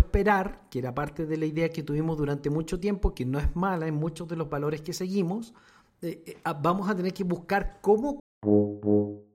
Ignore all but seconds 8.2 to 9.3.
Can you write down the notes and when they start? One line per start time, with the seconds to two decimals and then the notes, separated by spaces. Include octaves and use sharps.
8.45 G#2
8.84 G#2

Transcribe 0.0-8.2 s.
esperar, que era parte de la idea que tuvimos durante mucho tiempo, que no es mala en muchos de los valores que seguimos, eh, eh, ah, vamos a tener que buscar cómo